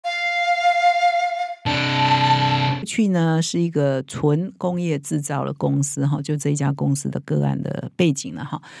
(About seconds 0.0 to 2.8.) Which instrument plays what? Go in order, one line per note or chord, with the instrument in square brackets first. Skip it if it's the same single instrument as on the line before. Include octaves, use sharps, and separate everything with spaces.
[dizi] F5
[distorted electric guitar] C3 D4 [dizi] A5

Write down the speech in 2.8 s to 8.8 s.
过去呢是一个纯工业制造的公司哈，就这一家公司的个案的背景了哈。